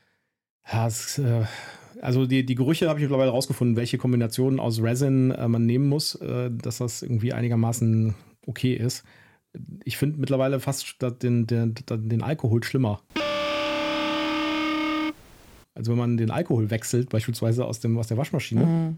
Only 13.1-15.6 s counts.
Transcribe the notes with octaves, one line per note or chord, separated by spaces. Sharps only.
D#4 D5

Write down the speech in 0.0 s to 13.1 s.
Ja, es, äh, also die, die Gerüche habe ich mittlerweile rausgefunden, welche Kombinationen aus Resin äh, man nehmen muss, äh, dass das irgendwie einigermaßen okay ist. Ich finde mittlerweile fast den, den, den Alkohol schlimmer.